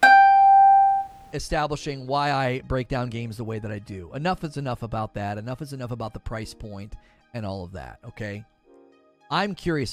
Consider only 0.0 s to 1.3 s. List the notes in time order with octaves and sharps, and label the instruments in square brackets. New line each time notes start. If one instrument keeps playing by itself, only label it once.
[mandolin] G5